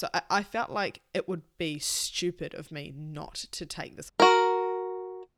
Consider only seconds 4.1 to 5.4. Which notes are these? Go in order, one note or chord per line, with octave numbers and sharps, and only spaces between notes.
F#4 A#4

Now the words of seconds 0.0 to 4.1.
So I, I felt like it would be stupid of me not to take this